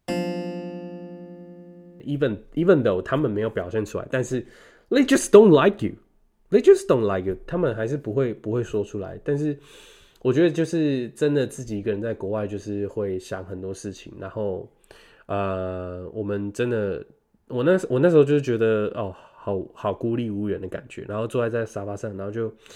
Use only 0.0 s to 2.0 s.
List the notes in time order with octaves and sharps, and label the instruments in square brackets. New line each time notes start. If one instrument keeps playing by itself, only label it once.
[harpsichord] F3 [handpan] F#3 B3 D4